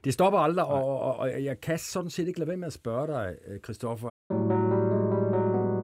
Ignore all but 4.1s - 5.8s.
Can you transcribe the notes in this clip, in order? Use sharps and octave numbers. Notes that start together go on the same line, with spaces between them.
A2 F#3 G3
F#3
G3
G#3
G3
F#3
B3